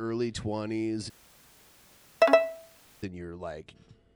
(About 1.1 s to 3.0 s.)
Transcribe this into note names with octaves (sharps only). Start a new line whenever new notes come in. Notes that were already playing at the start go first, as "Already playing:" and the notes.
E5
C#4
E5